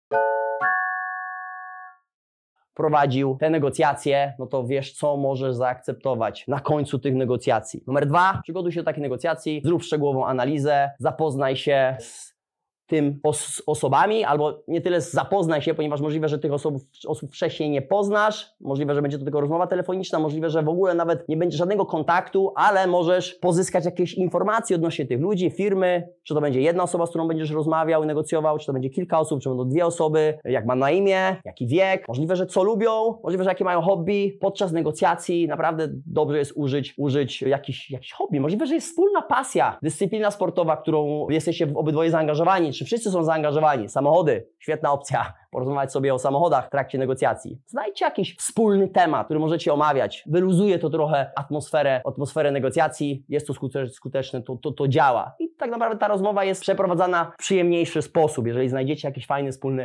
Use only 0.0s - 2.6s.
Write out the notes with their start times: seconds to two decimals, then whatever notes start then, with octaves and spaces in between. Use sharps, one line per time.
0.11 A4 C#5 F5 A5 F#6
0.60 F#5 C#6 F6 F#6 G#6 A6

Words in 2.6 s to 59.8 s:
prowadził te negocjacje, no to wiesz, co możesz zaakceptować na końcu tych negocjacji. Numer dwa, przygotuj się do takiej negocjacji, zrób szczegółową analizę, zapoznaj się z tym os osobami, albo nie tyle zapoznaj się, ponieważ możliwe, że tych osób, osób wcześniej nie poznasz, możliwe, że będzie to tylko rozmowa telefoniczna, możliwe, że w ogóle nawet nie będzie żadnego kontaktu, ale możesz pozyskać jakieś informacje odnośnie tych ludzi, firmy, czy to będzie jedna osoba, z którą będziesz rozmawiał negocjował, czy to będzie kilka osób, czy będą dwie osoby, jak ma na imię, jaki wiek, możliwe, że co lubią, możliwe, że jakie mają hobby. Podczas negocjacji naprawdę dobrze jest użyć, użyć jakiś, jakiś hobby. Możliwe, że jest wspólna pasja, dyscyplina sportowa, którą jesteście obydwoje zaangażowani, czy wszyscy są zaangażowani. Samochody, świetna opcja porozmawiać sobie o samochodach w trakcie negocjacji. Znajdźcie jakiś wspólny temat, który możecie omawiać. Wyluzuje to trochę atmosferę, atmosferę negocjacji. Jest to skuteczne, to, to, to działa. I tak naprawdę ta rozmowa jest przeprowadzana w przyjemniejszy sposób, jeżeli znajdziecie jakiś fajny, wspólny,